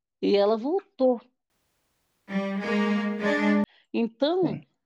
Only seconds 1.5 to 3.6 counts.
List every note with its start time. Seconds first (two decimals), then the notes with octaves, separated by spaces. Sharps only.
2.29 G3
2.59 G#3 A#3
3.19 G#3 D4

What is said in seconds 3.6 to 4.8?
Então,